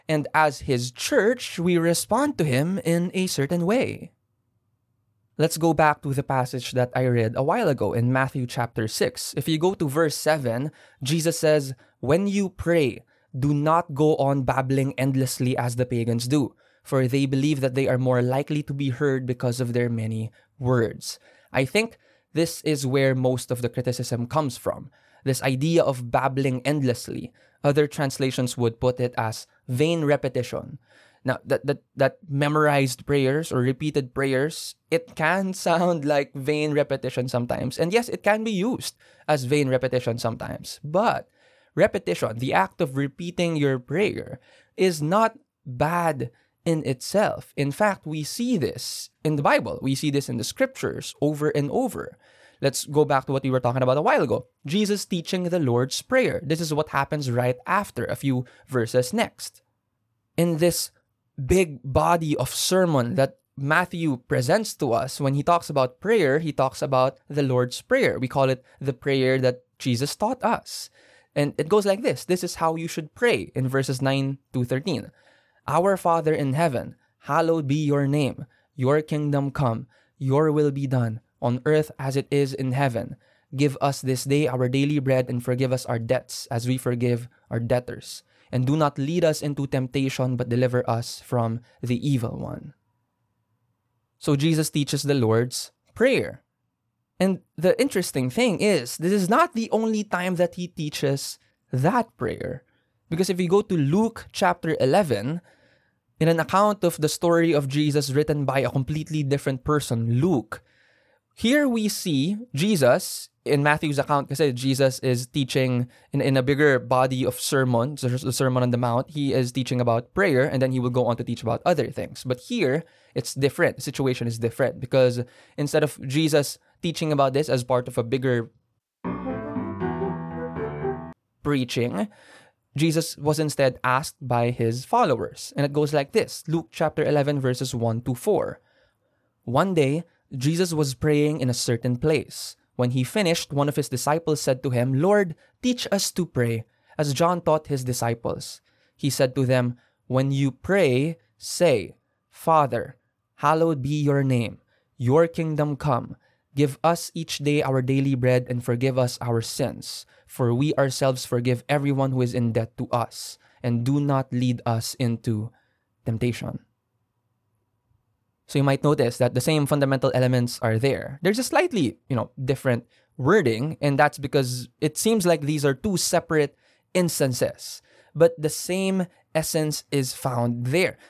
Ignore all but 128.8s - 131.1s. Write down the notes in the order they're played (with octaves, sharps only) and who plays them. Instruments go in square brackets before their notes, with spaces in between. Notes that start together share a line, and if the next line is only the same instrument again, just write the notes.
[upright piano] B1 B2 [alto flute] D4
[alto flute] C4
[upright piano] A2
[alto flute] D4
[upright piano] G2
[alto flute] E4
[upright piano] E2 E3 [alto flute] F#4
[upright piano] F#3 [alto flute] G4
[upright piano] E2 E3
E2 E3
[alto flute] B4
[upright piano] D2 D3 [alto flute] A4
[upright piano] E2 E3 [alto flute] G4